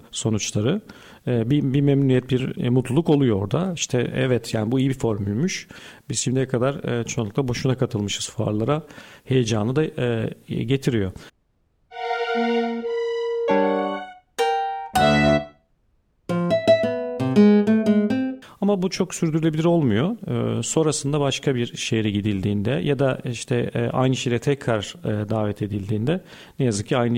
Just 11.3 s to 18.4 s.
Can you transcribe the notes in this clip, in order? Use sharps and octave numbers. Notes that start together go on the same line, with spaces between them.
A#4 F5 F#5
A#3
A#4 B5
G3 D4 C#5 F#5
A#4 G5
D2 E5 F#5
F3
E5
E5
B3
C3
G#3
A3
G#3
C4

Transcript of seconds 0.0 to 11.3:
sonuçları. Bir, bir memnuniyet, bir mutluluk oluyor orada. İşte evet yani bu iyi bir formülmüş. Biz şimdiye kadar çoğunlukla boşuna katılmışız fuarlara. Heyecanı da getiriyor.